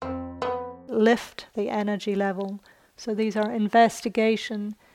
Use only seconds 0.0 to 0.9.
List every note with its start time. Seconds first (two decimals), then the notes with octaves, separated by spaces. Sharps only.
0.02 F2 C4
0.41 F2 B3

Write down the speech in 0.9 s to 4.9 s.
lift the energy level. So, these are investigation,